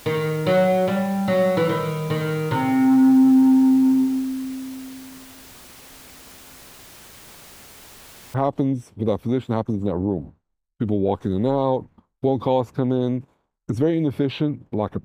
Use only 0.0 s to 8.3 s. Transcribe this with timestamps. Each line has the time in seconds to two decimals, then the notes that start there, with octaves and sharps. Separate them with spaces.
0.06 D#3
0.47 F#3
0.88 G3
1.28 F#3
1.57 E3
1.69 D#3
2.10 D#3
2.51 C3